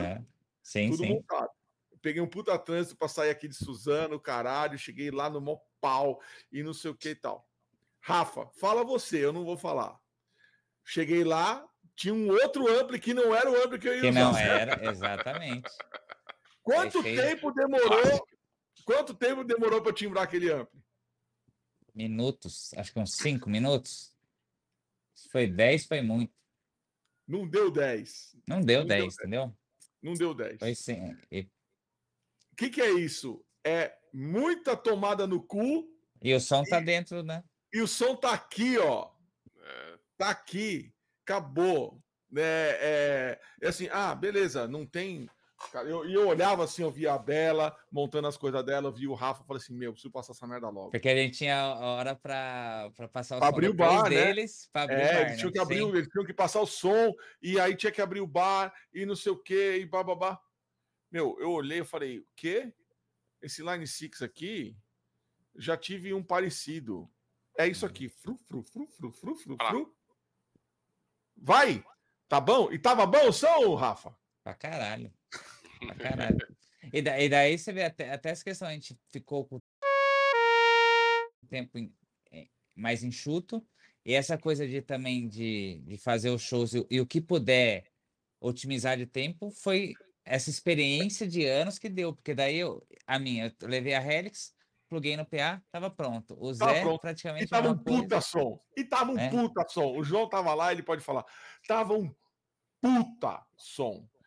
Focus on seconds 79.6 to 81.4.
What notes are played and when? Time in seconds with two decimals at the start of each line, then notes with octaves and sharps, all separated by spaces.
79.85 C#5
80.34 A#4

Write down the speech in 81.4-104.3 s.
tempo em, mais enxuto. E essa coisa de também de, de fazer os shows e, e, o que puder otimizar de tempo foi essa experiência de anos que deu, porque daí eu, a minha, eu levei a Helix, pluguei no PA, tava pronto. O Zé pronto. praticamente. E tava um puta som. E tava um é. puta som. O João tava lá, ele pode falar. Tava um puta som.